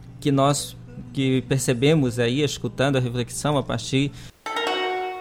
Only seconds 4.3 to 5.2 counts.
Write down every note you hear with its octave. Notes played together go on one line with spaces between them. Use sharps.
A4
A#4
F#4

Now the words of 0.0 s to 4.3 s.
que nós que percebemos aí, escutando a reflexão a partir